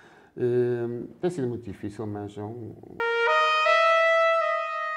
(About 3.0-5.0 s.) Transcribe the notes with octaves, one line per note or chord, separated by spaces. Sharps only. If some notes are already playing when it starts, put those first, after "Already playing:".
Already playing: A#4
D#5
E5
D#5